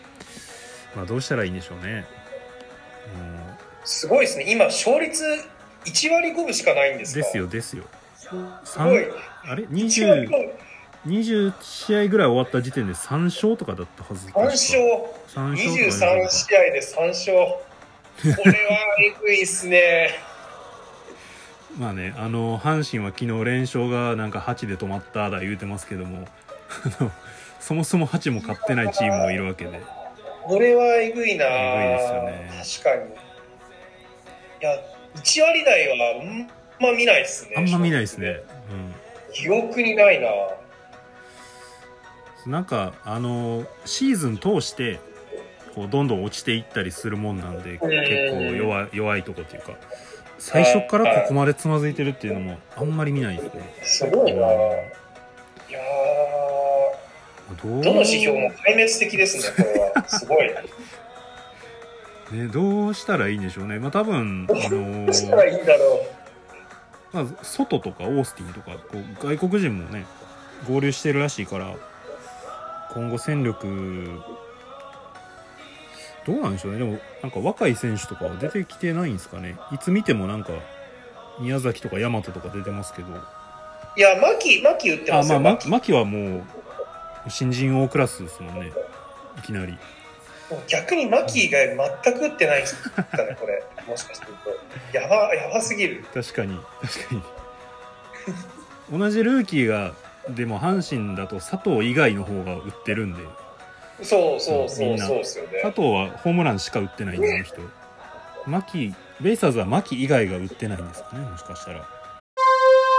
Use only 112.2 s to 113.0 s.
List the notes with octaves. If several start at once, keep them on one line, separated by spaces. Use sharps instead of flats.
C5